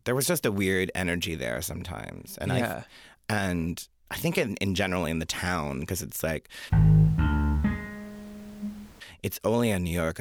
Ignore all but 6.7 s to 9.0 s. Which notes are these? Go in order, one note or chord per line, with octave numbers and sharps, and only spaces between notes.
G#1
D2
G#3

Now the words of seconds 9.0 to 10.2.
it's only in New York.